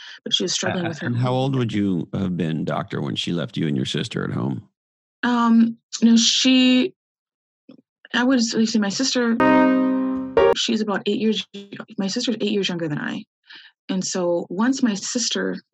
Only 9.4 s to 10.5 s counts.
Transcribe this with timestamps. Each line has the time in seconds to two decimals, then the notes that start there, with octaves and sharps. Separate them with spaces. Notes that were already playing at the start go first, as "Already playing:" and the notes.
Already playing: C3 G3 C4 D#4
10.37 G4 A#4 C#5